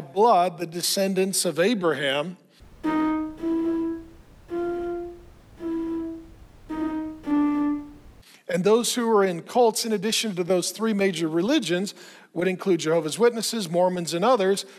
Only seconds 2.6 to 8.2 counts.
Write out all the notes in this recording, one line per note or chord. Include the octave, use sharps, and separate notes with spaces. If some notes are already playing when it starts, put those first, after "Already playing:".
D#4
E4
F4
E4
D#4
D4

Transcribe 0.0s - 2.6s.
blood, the descendants of Abraham.